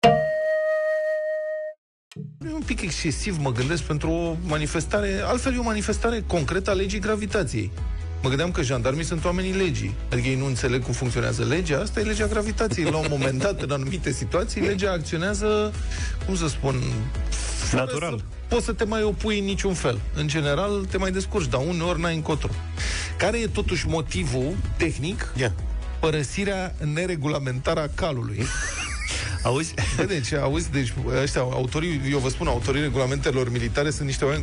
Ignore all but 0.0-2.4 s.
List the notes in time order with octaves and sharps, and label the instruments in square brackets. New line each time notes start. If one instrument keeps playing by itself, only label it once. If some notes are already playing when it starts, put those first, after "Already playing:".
[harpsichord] A#3 [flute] D#5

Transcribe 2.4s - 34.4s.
nu e un pic excesiv, mă gândesc, pentru o manifestare... Altfel e o manifestare concretă a legii gravitației. Mă gândeam că jandarmii sunt oamenii legii. Adică ei nu înțeleg cum funcționează legea. Asta e legea gravitației. La un moment dat, în anumite situații, legea acționează, cum să spun... fără Natural. Să poți să te mai opui în niciun fel. În general, te mai descurci, dar uneori n-ai încotro. Care e totuși motivul tehnic? Ia. Părăsirea neregulamentară a calului. Auzi? Bă, deci, auzi, deci ăștia, autorii, eu vă spun, autorii regulamentelor militare sunt niște oameni